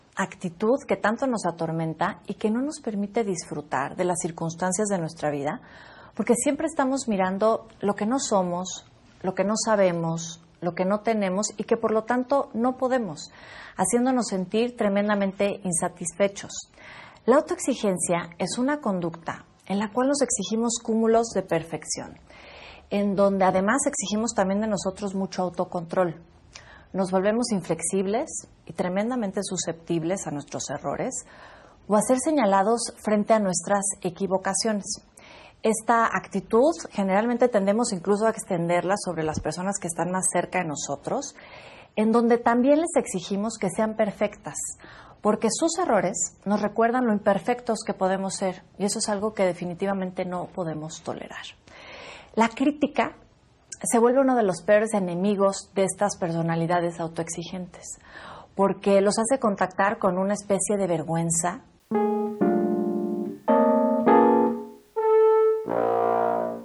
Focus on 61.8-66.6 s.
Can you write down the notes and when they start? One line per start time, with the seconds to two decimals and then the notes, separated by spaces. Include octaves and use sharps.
61.91 A3 G#4
62.41 F#3 G#3 A3 D4 F4 G4
63.48 A3 A#3 C4 C#5 D#5 A5
64.07 A#3 C#4 F4 G#4 B4 A5
64.97 A4
65.66 A#1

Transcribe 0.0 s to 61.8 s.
actitud que tanto nos atormenta y que no nos permite disfrutar de las circunstancias de nuestra vida, porque siempre estamos mirando lo que no somos, lo que no sabemos, lo que no tenemos y que por lo tanto no podemos, haciéndonos sentir tremendamente insatisfechos. La autoexigencia es una conducta en la cual nos exigimos cúmulos de perfección, en donde además exigimos también de nosotros mucho autocontrol. Nos volvemos inflexibles y tremendamente susceptibles a nuestros errores o a ser señalados frente a nuestras equivocaciones esta actitud generalmente tendemos incluso a extenderla sobre las personas que están más cerca de nosotros, en donde también les exigimos que sean perfectas, porque sus errores nos recuerdan lo imperfectos que podemos ser y eso es algo que definitivamente no podemos tolerar. La crítica se vuelve uno de los peores enemigos de estas personalidades autoexigentes, porque los hace contactar con una especie de vergüenza